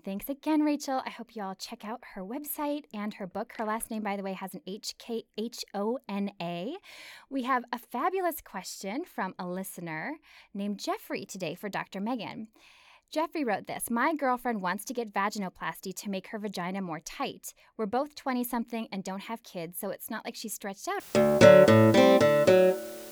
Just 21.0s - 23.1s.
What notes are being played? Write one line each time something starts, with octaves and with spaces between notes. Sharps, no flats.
D2
D3 F#3
A2
G3 C4
D3
F#3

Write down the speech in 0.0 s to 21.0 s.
Thanks again, Rachel. I hope you all check out her website and her book. Her last name, by the way, has an H K H O N A. We have a fabulous question from a listener named Jeffrey today for Dr. Megan. Jeffrey wrote this My girlfriend wants to get vaginoplasty to make her vagina more tight. We're both 20 something and don't have kids, so it's not like she's stretched out